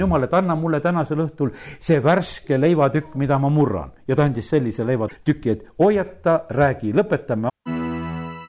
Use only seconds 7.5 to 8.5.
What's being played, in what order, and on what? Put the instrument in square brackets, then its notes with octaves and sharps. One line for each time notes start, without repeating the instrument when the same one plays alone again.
[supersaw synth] E2 E3 B3 B5 E6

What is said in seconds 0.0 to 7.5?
Jumal, et anna mulle tänasel õhtul see värske leivatükk, mida ma murran. ja ta andis sellise leivatüki, et hoiata, räägi, lõpetame